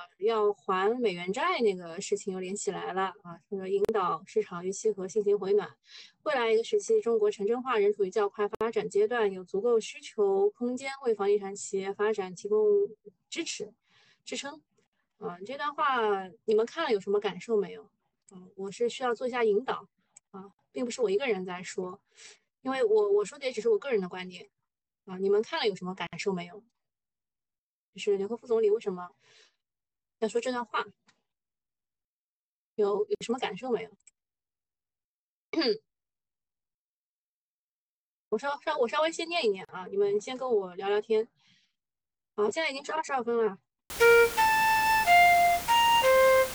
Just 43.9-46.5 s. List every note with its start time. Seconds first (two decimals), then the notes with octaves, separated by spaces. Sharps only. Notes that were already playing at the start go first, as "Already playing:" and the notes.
44.00 A#4
44.37 A5
45.06 F5
45.68 A#5
46.03 C5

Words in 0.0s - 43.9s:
要还美元债那个事情又连起来了啊。说引导市场预期和信心回暖，未来一个时期，中国城镇化仍处于较快发展阶段，有足够需求空间为房地产企业发展提供支持支撑。啊，这段话你们看了有什么感受没有？嗯，我是需要做一下引导啊，并不是我一个人在说。因为我我说的也只是我个人的观点，啊，你们看了有什么感受没有？就是联合副总理为什么要说这段话？有有什么感受没有？我稍稍我稍微先念一念啊，你们先跟我聊聊天。好，现在已经是二十二分了，